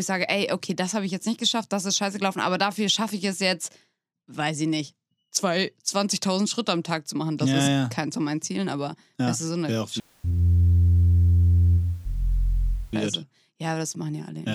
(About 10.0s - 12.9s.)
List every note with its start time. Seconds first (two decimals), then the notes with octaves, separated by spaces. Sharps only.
10.24 F2
12.05 F1